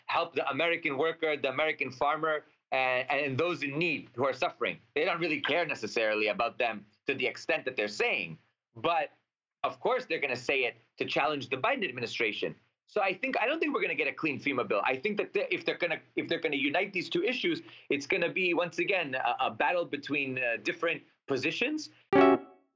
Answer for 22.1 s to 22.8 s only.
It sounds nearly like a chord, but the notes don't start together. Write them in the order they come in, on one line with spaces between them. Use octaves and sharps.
G4 C#4 F#4 E5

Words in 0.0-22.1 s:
Help the American worker, the American farmer, and, and those in need who are suffering. They don't really care necessarily about them to the extent that they're saying. But of course, they're going to say it to challenge the Biden administration. So I think I don't think we're going to get a clean FEMA bill. I think that if they're going to if they're going to unite these two issues, it's going to be once again a, a battle between uh, different positions.